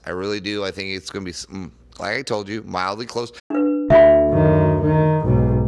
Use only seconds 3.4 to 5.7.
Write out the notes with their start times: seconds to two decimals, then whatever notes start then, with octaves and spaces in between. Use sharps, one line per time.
3.50 D4 B4
3.90 D2 E5 G5 B5
4.29 F#2 D#3
4.82 D#3
5.24 B1 G#2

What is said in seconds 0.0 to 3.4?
I really do. I think it's going to be, mm, like I told you, mildly close.